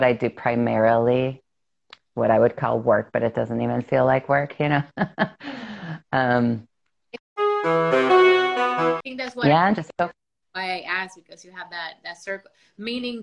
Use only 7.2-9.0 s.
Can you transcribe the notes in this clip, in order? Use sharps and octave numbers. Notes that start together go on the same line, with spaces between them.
G#4
E3
C3
F#4
B3
E3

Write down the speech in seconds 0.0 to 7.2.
I do primarily. What I would call work, but it doesn't even feel like work, you know. um, I